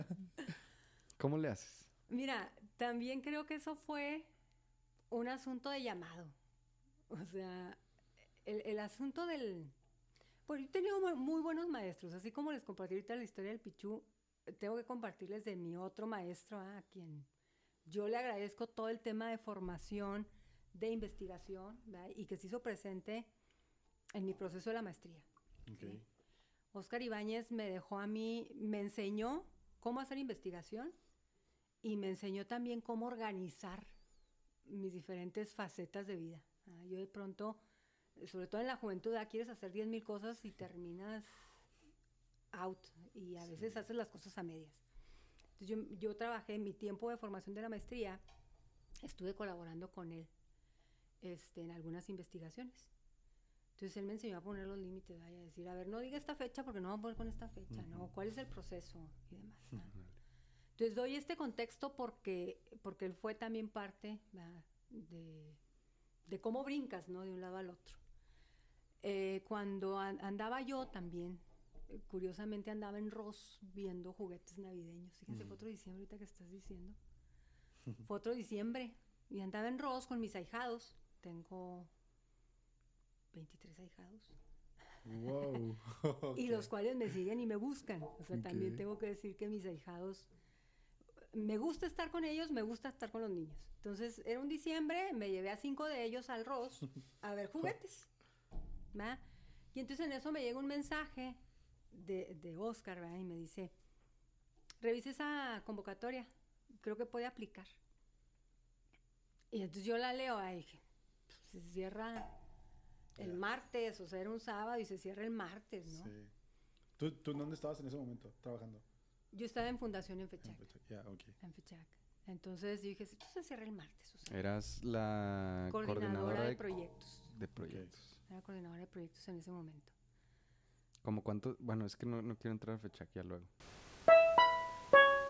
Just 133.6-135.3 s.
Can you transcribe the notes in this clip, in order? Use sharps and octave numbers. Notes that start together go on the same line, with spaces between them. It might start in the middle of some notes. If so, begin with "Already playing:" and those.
E5
B5
C#5